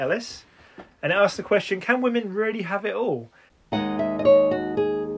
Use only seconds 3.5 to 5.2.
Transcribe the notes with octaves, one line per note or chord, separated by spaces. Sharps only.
D#2 D#3 G#3 D#4 F#5
E5
D#5
C#5
F#4
G#4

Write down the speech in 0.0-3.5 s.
Ellis, and it asks the question: Can women really have it all?